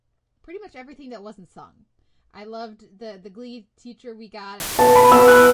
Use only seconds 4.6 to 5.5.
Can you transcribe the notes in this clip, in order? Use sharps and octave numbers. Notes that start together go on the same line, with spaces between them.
B3 A5
B5
B3 E6
F#6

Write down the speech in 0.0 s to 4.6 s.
pretty much everything that wasn't sung. I loved the the Glee teacher we got.